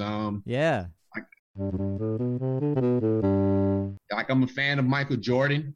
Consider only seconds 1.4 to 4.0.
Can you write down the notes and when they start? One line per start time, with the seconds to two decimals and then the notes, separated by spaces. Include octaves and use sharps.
1.58 G2
1.72 F#2
1.78 G2
1.99 A2
2.19 B2
2.40 C3
2.60 D3
2.76 C3
2.81 B2
3.01 A2
3.22 G2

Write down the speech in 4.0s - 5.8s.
like I'm a fan of Michael Jordan.